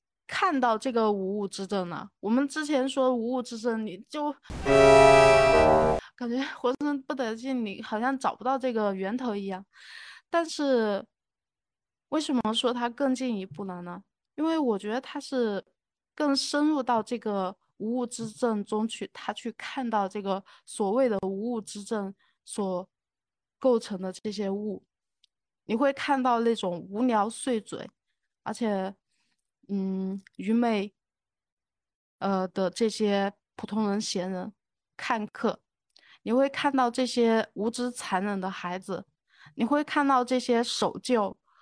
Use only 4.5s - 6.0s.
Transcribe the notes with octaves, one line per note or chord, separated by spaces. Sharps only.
C#3 G4 E5
D#2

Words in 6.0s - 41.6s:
感觉 浑身不得劲，你好像找不到这个源头一样。但是为什么说它更进一步了呢？因为我觉得它是更深入到这个无物之证中去，他去看到这个所谓的无物之证所构成的这些物，你会看到那种无聊碎嘴，而且嗯愚昧。呃的这些普通人、闲人、看客，你会看到这些无知残忍的孩子，你会看到这些守旧、